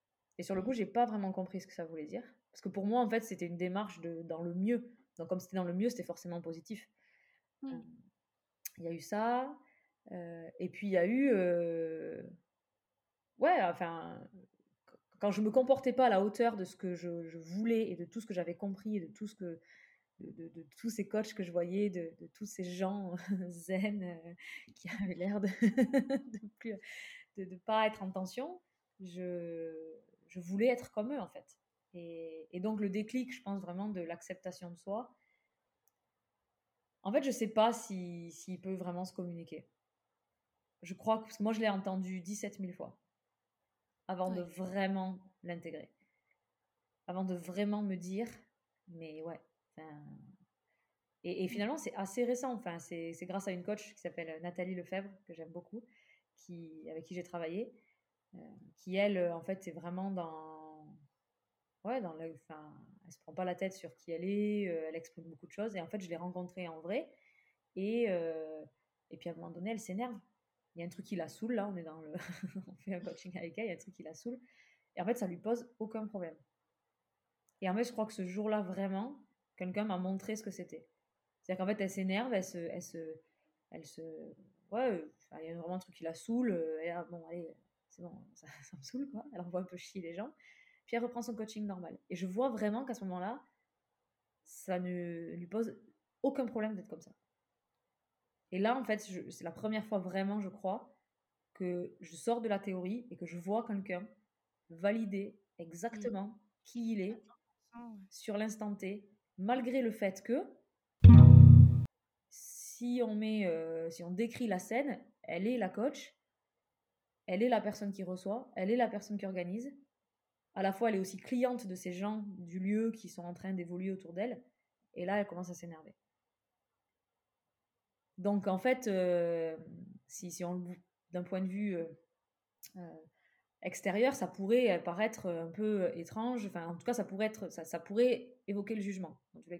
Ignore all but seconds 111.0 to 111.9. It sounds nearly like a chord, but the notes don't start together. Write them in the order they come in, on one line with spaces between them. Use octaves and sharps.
F#2 A#3 D#3 B2